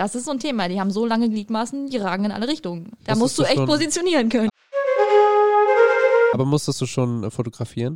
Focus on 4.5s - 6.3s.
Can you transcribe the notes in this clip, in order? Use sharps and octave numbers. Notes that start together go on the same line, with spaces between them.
C#5
C5
G#4
G#4
C5
A#4
C5
C5
A#4